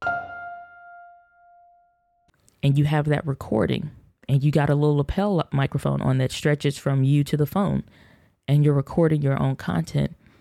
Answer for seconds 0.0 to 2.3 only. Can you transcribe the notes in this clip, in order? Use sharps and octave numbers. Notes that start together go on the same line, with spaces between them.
F5 F6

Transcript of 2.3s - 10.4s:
and you have that recording and you got a little lapel microphone on that stretches from you to the phone and you're recording your own content.